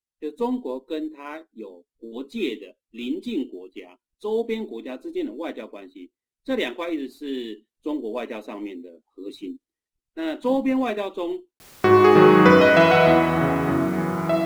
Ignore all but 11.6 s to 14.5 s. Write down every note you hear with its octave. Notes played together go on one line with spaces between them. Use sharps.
G#2 F#4
G#4
D#3 F#3
F#2 B4
D#5
E3 E5
F#5
E2
C#3 E3
F#2
E3
E5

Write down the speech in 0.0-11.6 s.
就中国跟它有国界的邻近国家、周边国家之间的外交关系。这两块一直是中国外交上面的核心。那周边外交中，